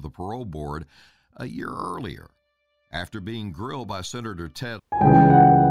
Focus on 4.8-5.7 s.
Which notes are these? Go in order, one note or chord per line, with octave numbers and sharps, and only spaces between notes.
G#5
C#2 C#3 E3 G#3 G5
F#5